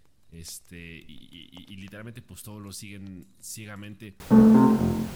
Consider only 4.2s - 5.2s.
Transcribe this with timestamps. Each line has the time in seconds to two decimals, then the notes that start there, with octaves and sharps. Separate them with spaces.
4.31 C2 A3
4.54 C3
4.79 F1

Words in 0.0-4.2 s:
Este, y, literalmente, pues todos lo siguen ciegamente.